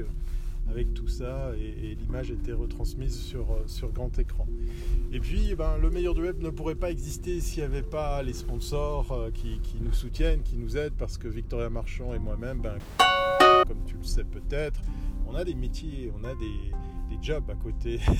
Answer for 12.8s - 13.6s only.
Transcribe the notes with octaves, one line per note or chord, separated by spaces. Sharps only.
C#5 F#5
F#4 D#5